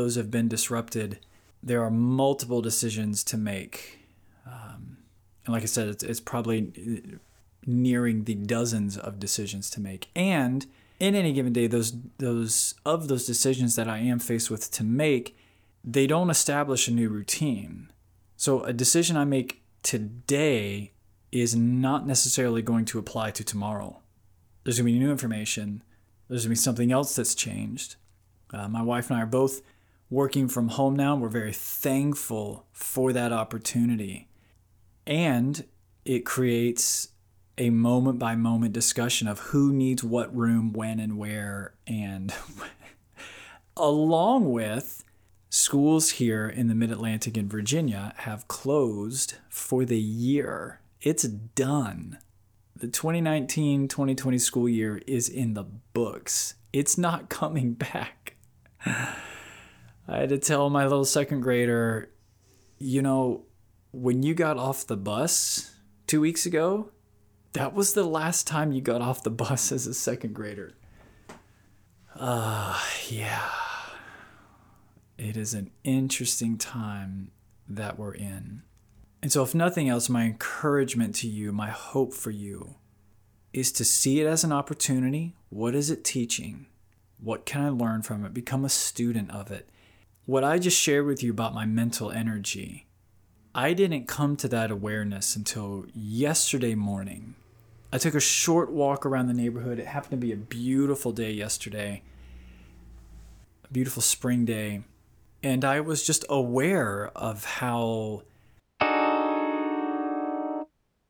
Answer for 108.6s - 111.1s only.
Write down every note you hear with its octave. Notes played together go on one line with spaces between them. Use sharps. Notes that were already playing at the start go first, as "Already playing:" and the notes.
D4 D#4 F#4 G#4 A4